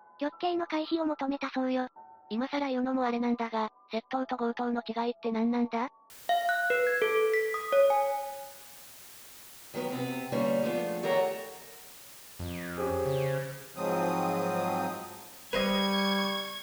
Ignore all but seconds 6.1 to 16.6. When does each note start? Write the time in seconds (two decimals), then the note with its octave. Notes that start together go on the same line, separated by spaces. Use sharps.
6.29 F5
6.49 F#6
6.70 B4
6.87 G#6
7.02 A4
7.34 B6
7.54 D#6
7.73 C#5
7.90 G#5
9.74 D#3 F#3 B3 B4
9.92 C3 B3 C4
10.32 D3 G3 A#3 C#4 D#4 B4
10.62 F3 G#3 A3 B3 D4
11.03 D#3 G4 A4 A#4 C#5 F#5
12.39 F2
12.78 C#4 G4 G#4 C5
13.06 C#3
13.76 G#2 F3 F#3 C4 D#6
15.53 G3 B4 C5 D#5 C#6 G#6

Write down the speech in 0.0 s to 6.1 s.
極刑の回避を求めたそうよ。今更言うのもあれなんだが、窃盗と強盗の違いって何なんだ？